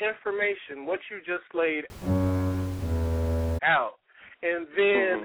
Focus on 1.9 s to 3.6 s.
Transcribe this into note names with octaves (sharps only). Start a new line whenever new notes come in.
F#2
E2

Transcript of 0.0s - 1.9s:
information, what you just laid